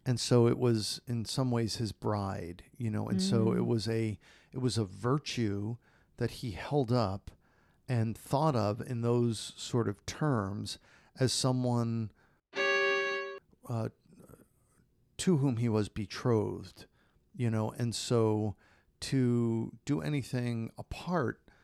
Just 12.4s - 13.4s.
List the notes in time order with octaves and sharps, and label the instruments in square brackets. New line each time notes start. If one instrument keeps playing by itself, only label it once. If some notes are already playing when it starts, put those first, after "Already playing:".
[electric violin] G4 C#5